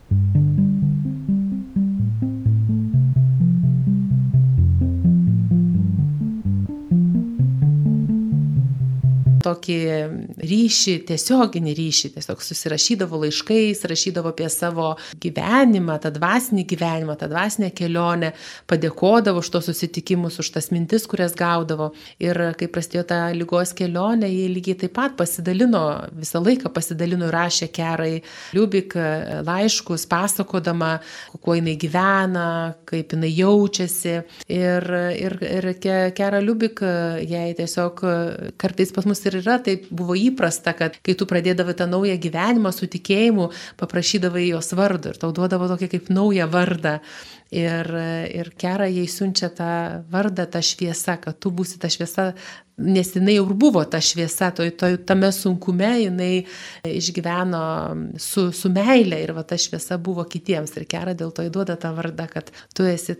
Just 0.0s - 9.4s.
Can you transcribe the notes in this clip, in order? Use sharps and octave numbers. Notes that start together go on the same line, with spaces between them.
G2
D3
G3
D3
C4
G3
C4
G3
A2
C4
A2
A3
C3
C3
F3
C3
G3
C3
C3
F2
C4
F3
A2
F3
G2
D3
A3
G2
D4
F3
A#3
C3
D3
A3
A3
D3
C3
C3
C3
C3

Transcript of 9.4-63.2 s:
tokį ryšį, tiesioginį ryšį, tiesiog susirašydavo laiškais, rašydavo apie savo gyvenimą, tą dvasinį gyvenimą, tą dvasinę kelionę, padėkodavo už tos susitikimus, už tas mintis, kurias gaudavo. Ir kai prasidėjo ta lygos kelionė, ji lygiai taip pat pasidalino, visą laiką pasidalino rašė kerai Liubik e, laiškus, pasakodama, kuo jinai gyvena, kaip jinai jaučiasi. Ir, ir, ir kera Liubik, e, jai tiesiog e, kartais pas mus ir yra, tai buvo įprasta, kad kai tu pradėdavai tą naują gyvenimą su tikėjimu, paprašydavai jos vardą ir tau duodavo tokį kaip naują vardą. Ir, ir kera jai siunčia tą vardą, tą šviesą, kad tu būsi ta šviesa, nes jinai ir buvo ta šviesa, to, to, tame sunkume jinai išgyveno su, su meilė ir va ta šviesa buvo kitiems. Ir kera dėl to įduoda tą vardą, kad tu esi